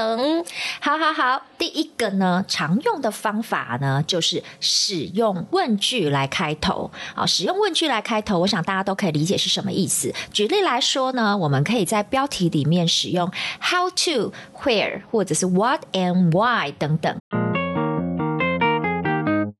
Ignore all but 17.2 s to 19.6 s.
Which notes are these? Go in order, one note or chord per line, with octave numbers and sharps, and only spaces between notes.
A#2 F3 G#3
F2 C#5
D#3 A#3
F2
D#3 A#3
F2 C5
D#3 A#3 A#4
F2 G#4
D#3 A#3 G4
G#2 D#4